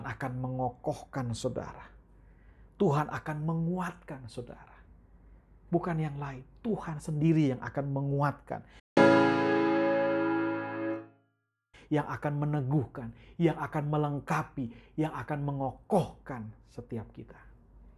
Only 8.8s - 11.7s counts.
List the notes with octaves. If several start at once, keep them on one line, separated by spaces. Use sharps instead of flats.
A2 C#3 E3 C#4 G#4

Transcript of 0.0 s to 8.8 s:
akan mengokohkan saudara. Tuhan akan menguatkan saudara. Bukan yang lain, Tuhan sendiri yang akan menguatkan,